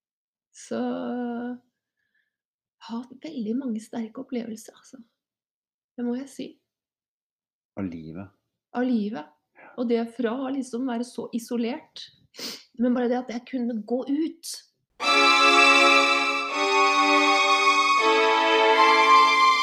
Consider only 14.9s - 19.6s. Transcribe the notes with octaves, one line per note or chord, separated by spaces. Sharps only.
C#4 F4 G#4 D6 E6
D4 G4 C#6 D#6
C#4 E4 A4
C6 D6